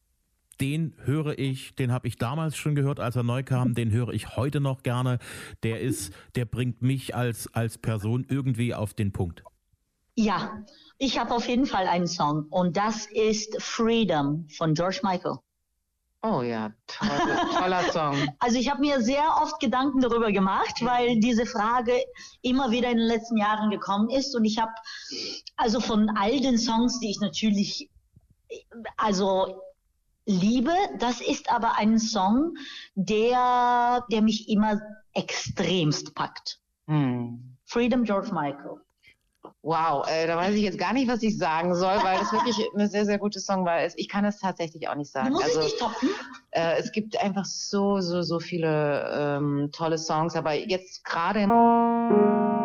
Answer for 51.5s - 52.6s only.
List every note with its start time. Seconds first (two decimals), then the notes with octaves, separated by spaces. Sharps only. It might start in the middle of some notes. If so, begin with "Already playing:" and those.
Already playing: A#3
52.10 G#3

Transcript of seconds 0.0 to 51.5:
den höre ich, den habe ich damals schon gehört, als er neu kam, den höre ich heute noch gerne. Der ist, der bringt mich als, als Person irgendwie auf den Punkt. Ja, ich habe auf jeden Fall einen Song und das ist Freedom von George Michael. Oh ja, tolle, toller Song. Also ich habe mir sehr oft Gedanken darüber gemacht, weil diese Frage immer wieder in den letzten Jahren gekommen ist und ich habe also von all den Songs, die ich natürlich also liebe, das ist aber ein Song, der der mich immer extremst packt. Hm. Freedom George Michael. Wow, äh, da weiß ich jetzt gar nicht, was ich sagen soll, weil das wirklich eine sehr, sehr gute Songwahl ist. Ich kann es tatsächlich auch nicht sagen. Muss also, ich nicht toppen? Äh, es gibt einfach so, so, so viele ähm, tolle Songs, aber jetzt gerade im